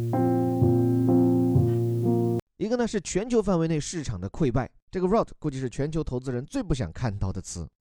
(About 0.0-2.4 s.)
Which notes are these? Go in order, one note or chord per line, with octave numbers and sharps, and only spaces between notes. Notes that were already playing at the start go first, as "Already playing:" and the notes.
Already playing: A#2
F3 C4
A#2
F3 C4
A#2
F3 A#3